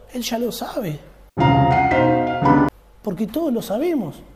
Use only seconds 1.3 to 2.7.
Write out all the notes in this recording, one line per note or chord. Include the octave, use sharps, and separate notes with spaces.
E1 C2 C#3 F3 F5 A#5
F#5 C7
B2 D#4 C5 F5 B6
F5
C#2 C#3 B3 D4 G4 B5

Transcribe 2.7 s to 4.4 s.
porque todos lo sabemos,